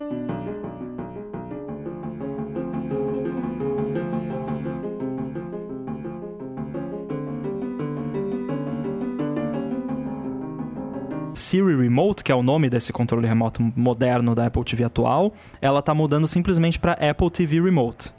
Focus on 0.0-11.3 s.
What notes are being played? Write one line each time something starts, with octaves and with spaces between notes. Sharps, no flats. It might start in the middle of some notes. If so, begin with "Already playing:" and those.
Already playing: D4
B2
B1
G#3
B1
B2
B1
G#3
B1
C#3 D4
D2
F3
D2
C#3 C#4
D2
F3 C4
D2 C4
C#3 C4
D2
C4
F3
C4
B3
D2
C#3
D2
F3
D2
C3 C4
D2
F3
G#3
C3
D2
F3
G#3
C3
D2
F3
G#3
C3 C4
D2
F3 C#4
G#3
D3 C4
D#2
G3
B3
D3
D#2
G3
B3
D3 C#4
D#2
G3
B3
D3 D4
D#2 D4
G3 C#4
B3 C4
D2 C4
E1
C3
D#3
D2 B3
E1 C4
C3 C#4
D#3 D4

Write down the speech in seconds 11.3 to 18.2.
Siri Remote, que é o nome desse controle remoto moderno da Apple TV atual. Ela tá mudando simplesmente para Apple TV Remote.